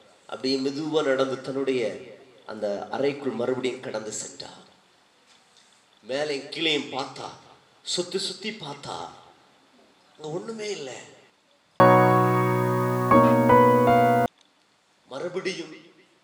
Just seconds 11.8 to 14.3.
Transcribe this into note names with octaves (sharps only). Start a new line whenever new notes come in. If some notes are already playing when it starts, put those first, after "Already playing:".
Already playing: B2 F#3 B3 D#4 C#5 C#6
B2 A#3 D#4 C#5 C#6
B4 B5
F5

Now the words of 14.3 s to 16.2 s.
மறுபடியும்